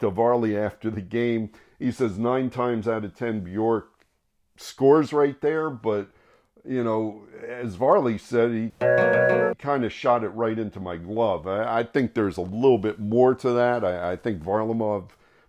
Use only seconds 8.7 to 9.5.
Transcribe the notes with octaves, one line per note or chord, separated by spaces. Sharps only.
B2 B4 C#5
F#3 A#3
B2
F#3 A#3
A4